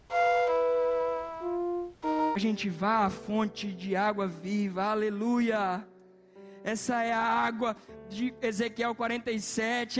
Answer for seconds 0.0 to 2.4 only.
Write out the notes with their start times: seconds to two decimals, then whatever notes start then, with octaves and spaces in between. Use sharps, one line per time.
0.12 B4 F5
0.52 E4
1.42 F4
2.04 D#4 A#4